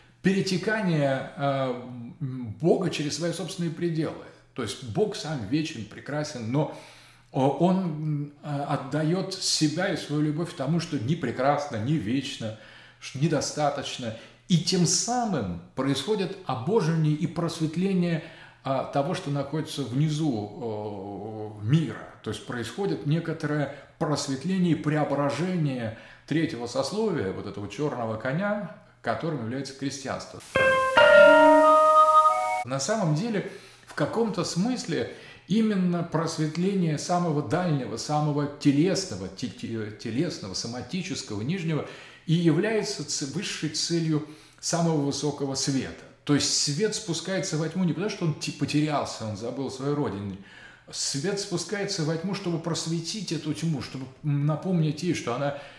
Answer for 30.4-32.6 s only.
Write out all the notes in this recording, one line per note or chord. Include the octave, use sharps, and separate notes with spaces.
C5
D5 D#5 A#5 F6
D4
D#6
F#5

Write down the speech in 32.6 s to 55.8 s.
На самом деле, в каком-то смысле именно просветление самого дальнего, самого телесного, телесного, соматического, нижнего и является высшей целью самого высокого света. То есть свет спускается во тьму не потому, что он потерялся, он забыл свою родину. Свет спускается во тьму, чтобы просветить эту тьму, чтобы напомнить ей, что она